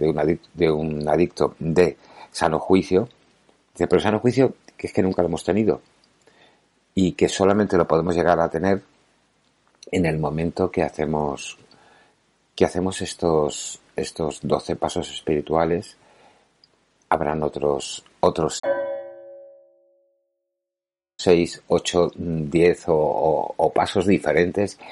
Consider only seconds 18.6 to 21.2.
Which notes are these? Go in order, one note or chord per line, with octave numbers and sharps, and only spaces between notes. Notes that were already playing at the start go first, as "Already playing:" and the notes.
F4 C#5 D#5 G5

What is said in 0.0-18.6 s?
un adicto, de un adicto de sano juicio, pero sano juicio que es que nunca lo hemos tenido y que solamente lo podemos llegar a tener en el momento que hacemos que hacemos estos estos 12 pasos espirituales habrán otros otros